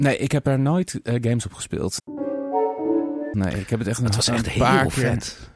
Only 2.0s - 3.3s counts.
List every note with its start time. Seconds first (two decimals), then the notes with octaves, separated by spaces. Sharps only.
2.07 D4
2.17 C#4 D#4 G4 C5
2.51 A4 D5 F#5 A#5
2.78 D#4
2.85 D4 E4 A4 C#5
3.18 D5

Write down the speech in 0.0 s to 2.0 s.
Nee, ik heb er nooit eh, games op gespeeld.